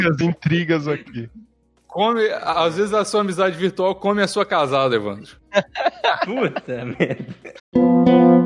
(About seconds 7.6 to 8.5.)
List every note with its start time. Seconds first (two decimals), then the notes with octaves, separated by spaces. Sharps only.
7.75 F3 B3
8.06 F3 B3